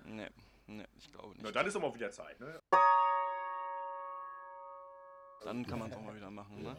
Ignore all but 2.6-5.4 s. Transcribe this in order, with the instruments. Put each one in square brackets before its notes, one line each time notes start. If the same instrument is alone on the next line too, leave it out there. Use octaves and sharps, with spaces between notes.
[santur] C#5 A#5 D#6